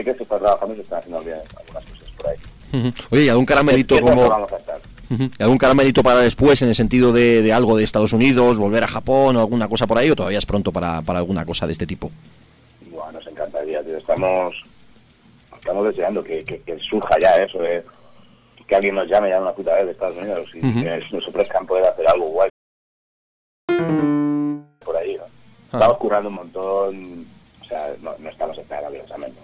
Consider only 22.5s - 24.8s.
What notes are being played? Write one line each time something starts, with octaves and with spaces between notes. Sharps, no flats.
F4
E3
D#3
D3